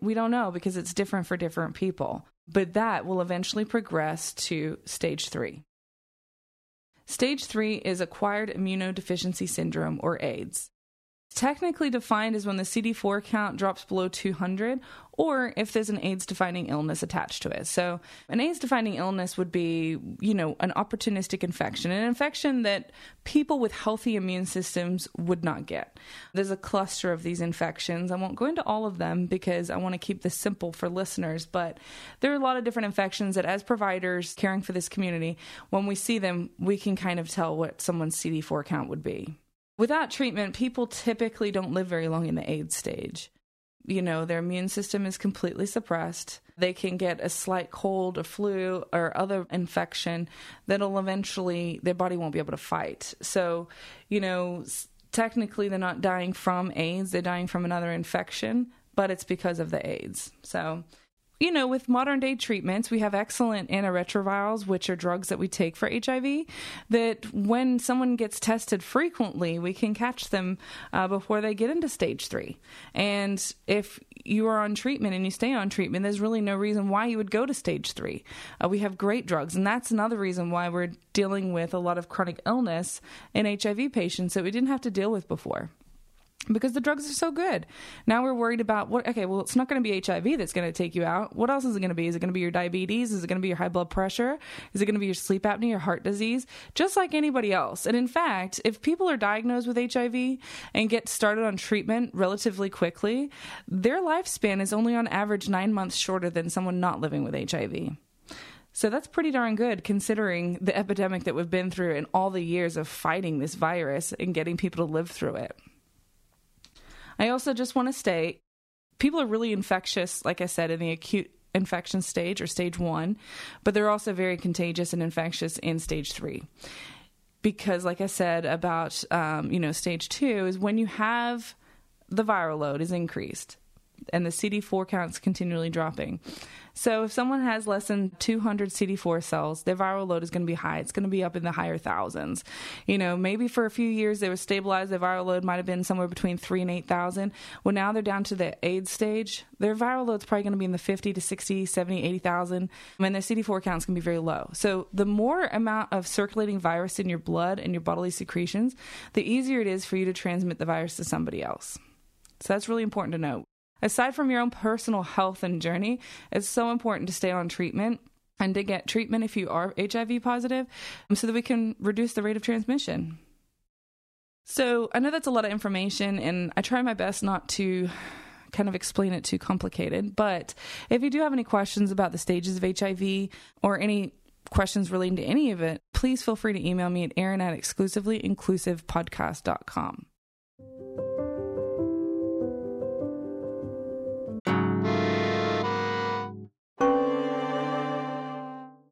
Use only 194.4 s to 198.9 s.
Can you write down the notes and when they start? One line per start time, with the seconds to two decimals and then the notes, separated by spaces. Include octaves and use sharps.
194.47 G#2 C#3 F#3
194.85 D#3 A3 F4
195.63 A#3 F#5 B5
196.81 D3 C4 C#4 B4 C5 D5 C#6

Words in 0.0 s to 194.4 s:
We don't know because it's different for different people. but that will eventually progress to stage three. Stage three is acquired immunodeficiency syndrome, or AIDS. Technically defined as when the CD4 count drops below 200 or if there's an AIDS defining illness attached to it. So, an AIDS defining illness would be, you know, an opportunistic infection, an infection that people with healthy immune systems would not get. There's a cluster of these infections. I won't go into all of them because I want to keep this simple for listeners, but there are a lot of different infections that, as providers caring for this community, when we see them, we can kind of tell what someone's CD4 count would be. Without treatment, people typically don't live very long in the AIDS stage. You know, their immune system is completely suppressed. They can get a slight cold or flu or other infection that'll eventually, their body won't be able to fight. So, you know, technically they're not dying from AIDS, they're dying from another infection, but it's because of the AIDS. So, you know, with modern day treatments, we have excellent antiretrovirals, which are drugs that we take for HIV, that when someone gets tested frequently, we can catch them uh, before they get into stage three. And if you are on treatment and you stay on treatment, there's really no reason why you would go to stage three. Uh, we have great drugs, and that's another reason why we're dealing with a lot of chronic illness in HIV patients that we didn't have to deal with before because the drugs are so good. Now we're worried about what, okay, well, it's not going to be HIV that's going to take you out. What else is it going to be? Is it going to be your diabetes? Is it going to be your high blood pressure? Is it going to be your sleep apnea, your heart disease? Just like anybody else. And in fact, if people are diagnosed with HIV and get started on treatment relatively quickly, their lifespan is only on average nine months shorter than someone not living with HIV. So that's pretty darn good considering the epidemic that we've been through and all the years of fighting this virus and getting people to live through it. I also just want to state people are really infectious, like I said, in the acute infection stage or stage one, but they're also very contagious and infectious in stage three. Because, like I said about um, you know stage two is when you have the viral load is increased and the CD4 count's continually dropping. So if someone has less than 200 CD4 cells, their viral load is going to be high. It's going to be up in the higher thousands. You know, maybe for a few years they were stabilized. Their viral load might have been somewhere between three and 8,000. Well, now they're down to the AIDS stage. Their viral load's probably going to be in the 50 to 60, 70, 80,000. And their CD4 count's can be very low. So the more amount of circulating virus in your blood and your bodily secretions, the easier it is for you to transmit the virus to somebody else. So that's really important to know. Aside from your own personal health and journey, it's so important to stay on treatment and to get treatment if you are HIV positive um, so that we can reduce the rate of transmission. So, I know that's a lot of information, and I try my best not to kind of explain it too complicated. But if you do have any questions about the stages of HIV or any questions relating to any of it, please feel free to email me at Erin at exclusivelyinclusivepodcast.com.